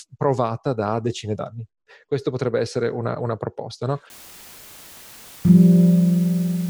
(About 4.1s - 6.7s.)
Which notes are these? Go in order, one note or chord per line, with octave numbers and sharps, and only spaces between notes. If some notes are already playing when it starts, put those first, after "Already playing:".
F3 G3